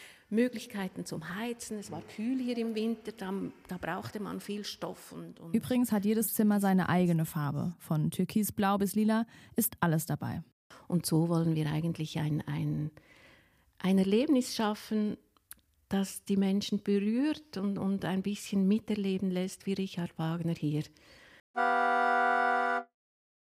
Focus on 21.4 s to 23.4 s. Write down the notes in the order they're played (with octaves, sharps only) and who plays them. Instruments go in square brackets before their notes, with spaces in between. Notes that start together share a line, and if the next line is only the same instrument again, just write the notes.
[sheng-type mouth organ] B3 G4 F5 F#5